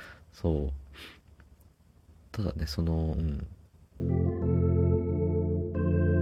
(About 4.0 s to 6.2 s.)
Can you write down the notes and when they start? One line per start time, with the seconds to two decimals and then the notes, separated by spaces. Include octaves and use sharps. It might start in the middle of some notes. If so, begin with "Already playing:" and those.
Already playing: F2 C3 F3 A3
4.09 G4
4.26 F4
4.42 F2 C3 F3 A3 A4
5.08 F2 D3 F3 A3
5.74 F2 D3 F3 A3 C5